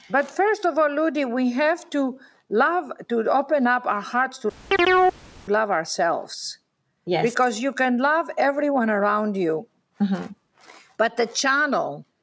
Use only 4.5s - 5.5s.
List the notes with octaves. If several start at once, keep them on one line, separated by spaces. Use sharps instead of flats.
G4
F4
F#4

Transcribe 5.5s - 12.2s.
love ourselves. Yes. Because you can love everyone around you. Mhm. But the channel,